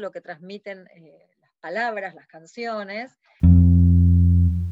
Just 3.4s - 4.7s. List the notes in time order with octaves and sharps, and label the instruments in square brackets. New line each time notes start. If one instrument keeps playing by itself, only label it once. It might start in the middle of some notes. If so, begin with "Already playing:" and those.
[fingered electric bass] F2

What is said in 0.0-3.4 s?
lo que transmiten eh, las palabras, las canciones,